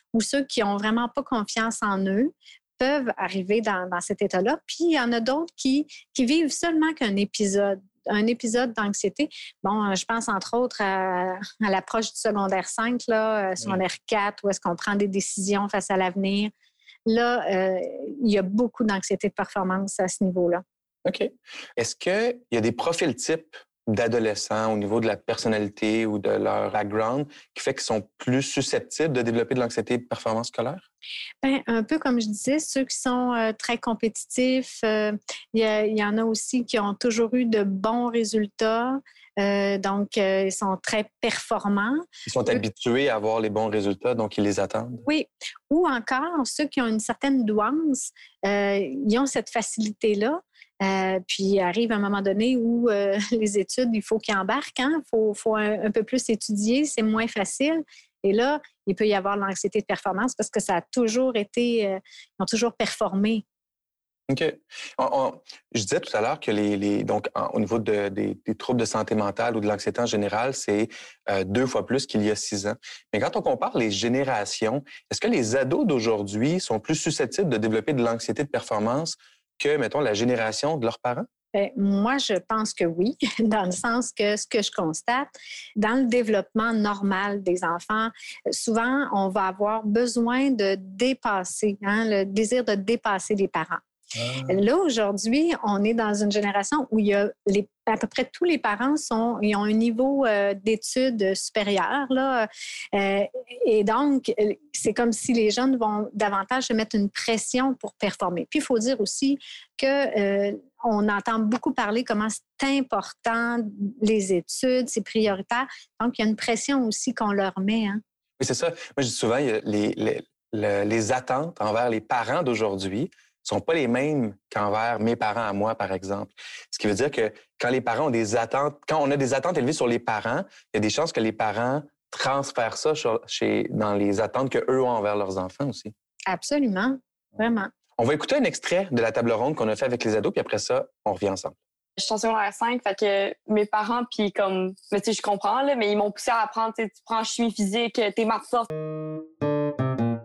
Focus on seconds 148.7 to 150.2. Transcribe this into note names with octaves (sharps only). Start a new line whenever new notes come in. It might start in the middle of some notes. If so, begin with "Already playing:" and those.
Already playing: D#3
D3
C3
A#2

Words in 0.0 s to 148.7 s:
ou ceux qui ont vraiment pas confiance en eux peuvent arriver dans, dans cet état-là. Puis il y en a d'autres qui vivent seulement qu'un épisode un épisode d'anxiété. Bon, euh, je pense entre autres à, l'approche du secondaire 5, là, euh, secondaire 4, où est-ce qu'on prend des décisions face à l'avenir. Là, euh, il y a beaucoup d'anxiété de performance à ce niveau-là. OK. Est-ce qu'il y a des profils types d'adolescents au niveau de la personnalité ou de leur background qui fait qu'ils sont plus susceptibles de développer de l'anxiété de performance scolaire? Ben, un peu comme je disais, ceux qui sont euh, très compétitifs, euh, il y, en a aussi qui ont toujours eu de bons résultats. Euh, donc, ils sont très performants. Ils sont habitués à avoir les bons résultats, donc ils les attendent. Oui. Ou encore, ceux qui ont une certaine douance, ils ont cette facilité-là. Euh, puis arrive un moment donné où euh, les études, il faut qu'ils embarquent, il hein? faut, faut un, peu plus étudier, c'est moins facile. Et là, il peut y avoir l'anxiété de performance parce que ça a toujours été, euh, ils ont toujours performé. OK. je disais tout à l'heure que les, donc au niveau de, des, des, troubles de santé mentale ou de l'anxiété en général, c'est deux fois plus qu'il y a six ans. Mais quand on compare les générations, est-ce que les ados d'aujourd'hui sont plus susceptibles de développer de l'anxiété de performance que, mettons, la génération de leurs parents? Ben, moi, je pense que oui, dans le sens que ce que je constate, dans le développement normal des enfants, souvent, on va avoir besoin de dépasser, hein, le désir de dépasser les parents. Ah. Là, aujourd'hui, on est dans une génération où il y a les, à peu près tous les parents sont, ils ont un niveau euh, d'études supérieur. Là, euh, et donc, c'est comme si les jeunes vont davantage se mettre une pression pour performer. Puis, il faut dire aussi que euh, on entend beaucoup parler comment c'est important les études, c'est prioritaire. Donc, il y a une pression aussi qu'on leur met. Hein. Oui, c'est ça. Moi, je dis souvent, les, les, les attentes envers les parents d'aujourd'hui sont pas les mêmes qu'envers mes parents à moi, par exemple. Ce qui veut dire que quand les parents ont des attentes, quand on a des attentes élevées sur les parents, il y a des chances que les parents transfèrent ça chez, dans les attentes que eux ont envers leurs enfants aussi. Absolument, vraiment. On va écouter un extrait de la table ronde qu'on a fait avec les ados, puis après ça, on revient ensemble. Je suis en secondaire 5, fait que mes parents, puis comme, mais tu sais, je comprends, là, mais ils m'ont poussé à apprendre, tu prends chimie physique, tes maths fortes,